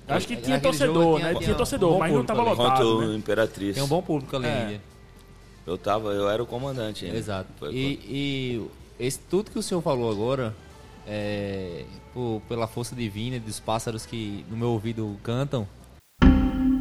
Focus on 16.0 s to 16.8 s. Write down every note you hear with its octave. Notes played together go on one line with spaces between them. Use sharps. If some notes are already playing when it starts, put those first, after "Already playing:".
C4 D4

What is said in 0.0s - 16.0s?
Acho que tinha Aquele torcedor, né? Tinha torcedor, um bom mas não público tava ali. lotado. O né? Imperatriz. Tem um bom público ali É. ainda. Eu tava, eu era o comandante ainda. Exato. Foi- E, e esse, tudo que o senhor falou agora, é, por- pela força divina dos pássaros que no meu ouvido cantam,